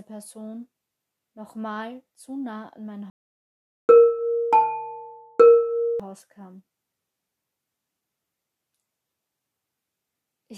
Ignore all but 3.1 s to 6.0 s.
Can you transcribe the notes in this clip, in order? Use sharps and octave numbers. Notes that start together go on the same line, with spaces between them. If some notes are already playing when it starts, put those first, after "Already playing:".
A#4
A5
A#4